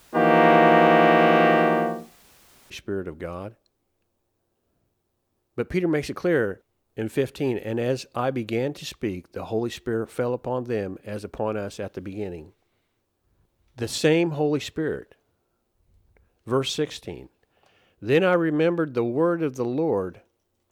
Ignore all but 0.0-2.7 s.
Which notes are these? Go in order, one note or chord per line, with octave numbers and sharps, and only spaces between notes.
E3 F3 A#3 D#4 F#4 G4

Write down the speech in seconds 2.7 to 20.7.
Spirit of God? But Peter makes it clear in 15 And as I began to speak, the Holy Spirit fell upon them as upon us at the beginning. The same Holy Spirit. Verse 16 Then I remembered the word of the Lord,